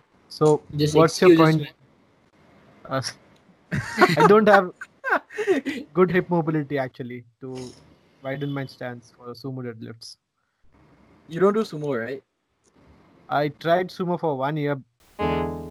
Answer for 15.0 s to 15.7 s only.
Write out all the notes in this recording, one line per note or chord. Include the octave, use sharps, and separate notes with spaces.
E2 D3 G#3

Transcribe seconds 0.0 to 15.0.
So, Just what's your point? Uh, I don't have good hip mobility actually to widen my stance for sumo deadlifts. You don't do sumo, right? I tried sumo for one year.